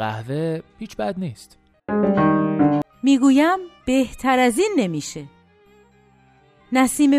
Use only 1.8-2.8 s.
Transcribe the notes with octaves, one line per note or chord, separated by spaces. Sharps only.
G#3
G3
D#3
D3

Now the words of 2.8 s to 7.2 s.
می‌گویم بهتر از این نمیشه. نسیم